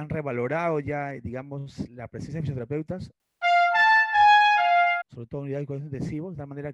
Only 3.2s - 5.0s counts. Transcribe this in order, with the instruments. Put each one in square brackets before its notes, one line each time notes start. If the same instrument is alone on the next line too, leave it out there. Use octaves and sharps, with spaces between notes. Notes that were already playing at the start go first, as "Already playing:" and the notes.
[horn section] F5
A5
G#5
F5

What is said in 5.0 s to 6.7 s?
sobre todo en unidades de cuidados intensivos, de tal manera